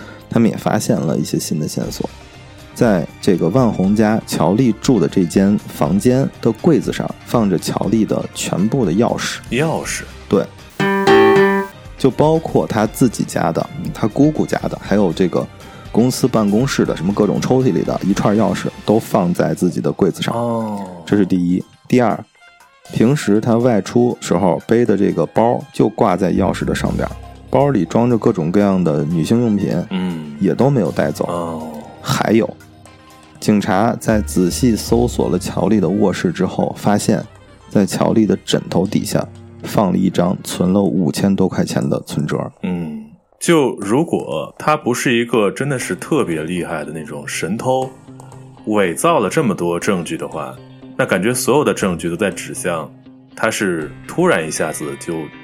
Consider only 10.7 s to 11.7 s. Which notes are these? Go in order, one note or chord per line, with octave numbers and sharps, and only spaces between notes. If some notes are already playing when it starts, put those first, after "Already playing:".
G3
A2 G4
G3